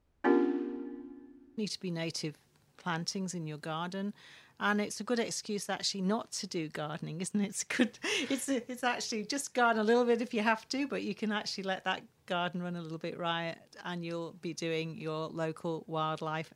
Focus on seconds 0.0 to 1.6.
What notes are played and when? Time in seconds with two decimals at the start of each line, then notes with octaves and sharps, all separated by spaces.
0.24 B3 C#4 D4 F4 G4 A#4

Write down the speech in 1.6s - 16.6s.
need to be native plantings in your garden, and it's a good excuse actually not to do gardening, isn't it? It's good. It's it's actually just garden a little bit if you have to, but you can actually let that garden run a little bit riot, and you'll be doing your local wildlife